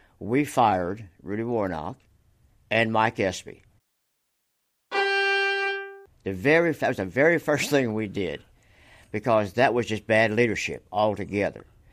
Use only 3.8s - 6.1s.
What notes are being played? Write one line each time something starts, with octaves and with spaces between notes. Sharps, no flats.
G4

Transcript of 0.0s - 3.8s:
we fired Rudy Warnock and Mike Espy.